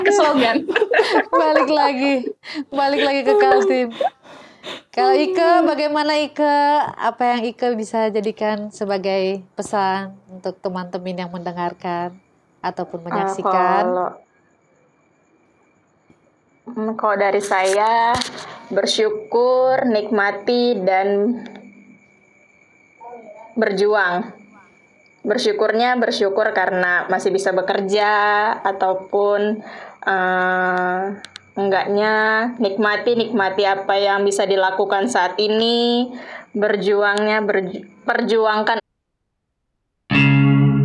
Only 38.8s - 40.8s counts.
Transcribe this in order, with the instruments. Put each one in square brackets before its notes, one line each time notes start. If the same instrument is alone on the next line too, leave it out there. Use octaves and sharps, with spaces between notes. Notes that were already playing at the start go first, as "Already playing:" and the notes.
[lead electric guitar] C#2 C#3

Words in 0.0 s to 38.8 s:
ke slogan balik lagi, balik lagi ke Kaltim. Kalau Ike, bagaimana Ike? Apa yang Ike bisa jadikan sebagai pesan untuk teman-teman yang mendengarkan ataupun Eh, menyaksikan? kalau Hmm, kalau dari saya bersyukur, nikmati dan berjuang. Bersyukurnya bersyukur karena masih bisa bekerja ataupun eh, enggaknya nikmati nikmati apa yang bisa dilakukan saat ini. Berjuangnya berju- perjuangkan